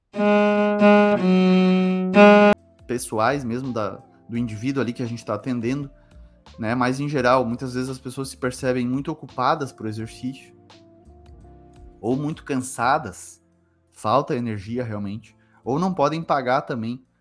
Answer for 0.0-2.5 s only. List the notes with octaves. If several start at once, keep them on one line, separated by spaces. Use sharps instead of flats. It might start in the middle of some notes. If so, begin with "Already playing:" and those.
G#3
G#3
F#3
G#3